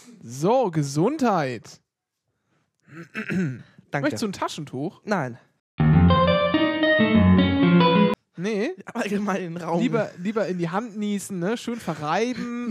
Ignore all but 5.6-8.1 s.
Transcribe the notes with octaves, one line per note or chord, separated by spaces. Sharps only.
D#2
F2
C5
D5
D#4
D#5
A3
F#2
C#4
F3
B4
G#3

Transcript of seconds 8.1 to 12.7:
Nee. Allgemein in den Raum. Lieber, lieber in die Hand niesen, ne? Schön verreiben.